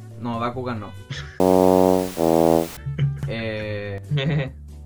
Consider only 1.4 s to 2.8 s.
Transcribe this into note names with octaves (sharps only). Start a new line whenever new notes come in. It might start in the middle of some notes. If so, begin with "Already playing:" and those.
Already playing: F#2
E2